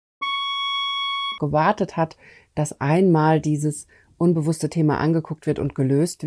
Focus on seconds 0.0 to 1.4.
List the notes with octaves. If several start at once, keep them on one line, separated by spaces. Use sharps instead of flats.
C#6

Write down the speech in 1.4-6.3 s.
gewartet hat, dass einmal dieses unbewusste Thema angeguckt wird und gelöst